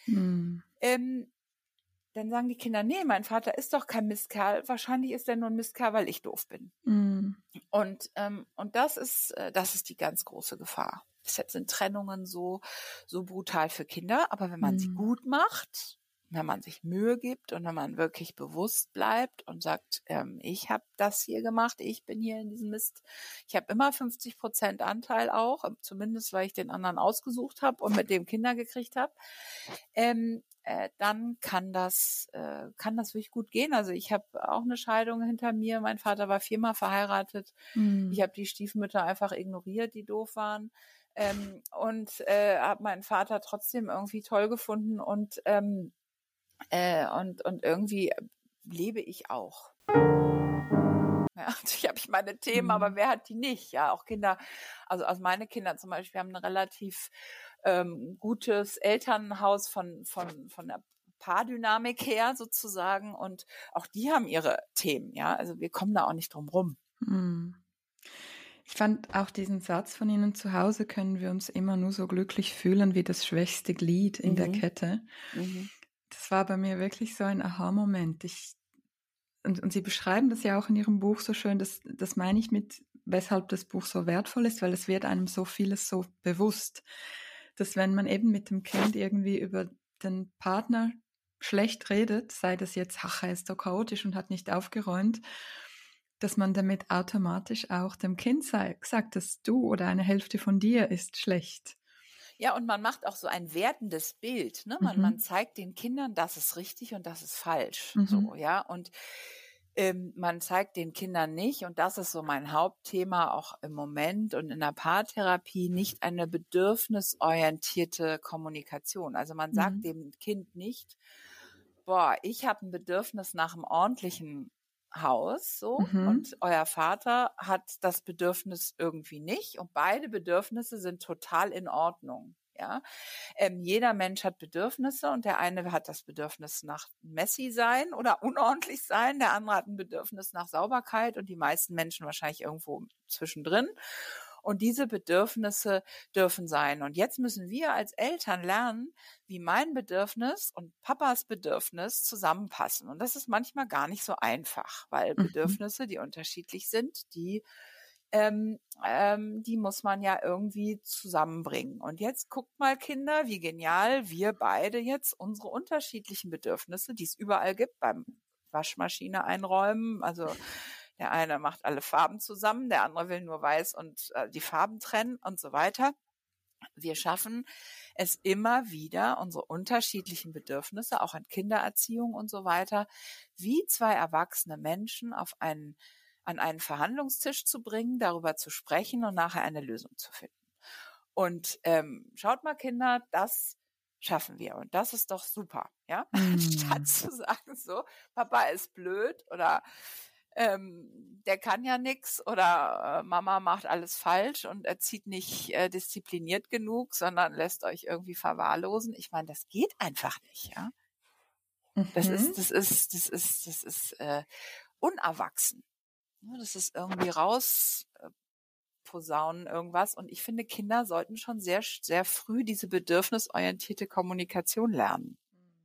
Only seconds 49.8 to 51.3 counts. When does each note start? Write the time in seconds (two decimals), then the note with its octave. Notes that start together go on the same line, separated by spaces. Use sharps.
49.89 G#4
49.94 F1 F2 D3 A#4
50.70 G#1 G2 D#3 G#3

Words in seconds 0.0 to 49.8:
Mhm. Ähm, dann sagen die Kinder, nee, mein Vater ist doch kein Mistkerl. Wahrscheinlich ist er nur ein Mistkerl, weil ich doof bin. Mm. Und ähm, und das ist äh, das ist die ganz große Gefahr. Deshalb sind Trennungen so so brutal für Kinder. Aber wenn man mm. sie gut macht, wenn man sich Mühe gibt und wenn man wirklich bewusst bleibt und sagt, ähm, ich habe das hier gemacht, ich bin hier in diesem Mist. Ich habe immer 50 Prozent Anteil auch, zumindest weil ich den anderen ausgesucht habe und mit dem Kinder gekriegt habe. Ähm, äh, dann kann das äh, kann das wirklich gut gehen. Also ich habe auch eine Scheidung hinter mir. Mein Vater war viermal verheiratet. Mhm. Ich habe die Stiefmütter einfach ignoriert, die doof waren. Ähm, und äh, habe meinen Vater trotzdem irgendwie toll gefunden und ähm, äh, und und irgendwie lebe ich auch.